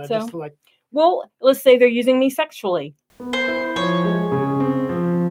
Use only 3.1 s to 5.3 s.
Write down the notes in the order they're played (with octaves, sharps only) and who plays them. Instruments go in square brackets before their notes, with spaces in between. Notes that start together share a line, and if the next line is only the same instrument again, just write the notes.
[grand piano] B3
[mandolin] C5
[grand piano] E4
[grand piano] F3 [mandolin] C#5
[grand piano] G#3
C#3
C4
F3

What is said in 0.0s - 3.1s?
I So- just like, Well, let's say they're using me sexually.